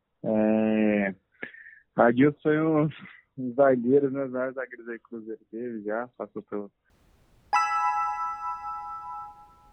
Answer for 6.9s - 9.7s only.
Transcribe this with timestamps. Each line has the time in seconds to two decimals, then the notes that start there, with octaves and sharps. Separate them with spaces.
7.53 G#5 B5 E6